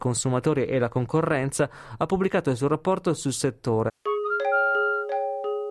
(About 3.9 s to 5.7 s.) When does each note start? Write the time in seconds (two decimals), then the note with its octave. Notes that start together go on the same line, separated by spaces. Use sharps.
4.06 G#4 C#6
4.24 D#6
4.29 F6
4.40 C#5 G5
4.52 F6
4.75 G#4
5.09 C#5 G5
5.44 G#4